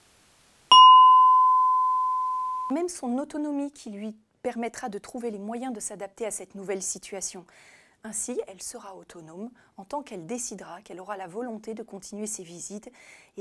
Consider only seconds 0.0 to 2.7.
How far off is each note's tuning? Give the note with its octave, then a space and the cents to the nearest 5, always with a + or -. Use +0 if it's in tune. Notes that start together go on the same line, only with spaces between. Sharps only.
C6 -45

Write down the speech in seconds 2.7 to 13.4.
même son autonomie qui lui permettra de trouver les moyens de s'adapter à cette nouvelle situation. Ainsi, elle sera autonome en tant qu'elle décidera qu'elle aura la volonté de continuer ses visites et